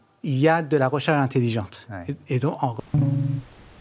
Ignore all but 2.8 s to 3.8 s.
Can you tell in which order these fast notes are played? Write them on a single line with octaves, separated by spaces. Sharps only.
D3 B2 C#4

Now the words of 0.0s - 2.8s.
il y a de la recharge intelligente. Et, donc,